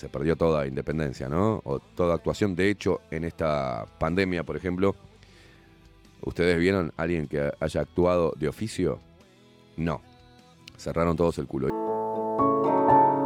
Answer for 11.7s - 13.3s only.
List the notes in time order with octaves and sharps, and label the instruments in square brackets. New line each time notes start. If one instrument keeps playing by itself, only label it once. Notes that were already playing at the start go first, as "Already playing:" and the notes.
Already playing: [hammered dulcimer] E3 A3
A2
E3 A3
[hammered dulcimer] C#3 [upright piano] C#6
[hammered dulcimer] F#3 A3 D#4
[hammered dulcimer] C#3 [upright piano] A5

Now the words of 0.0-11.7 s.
Se perdió toda independencia, ¿no? O toda actuación. De hecho, en esta pandemia, por ejemplo, ¿ustedes vieron a alguien que haya actuado de oficio? No. Cerraron todos el culo.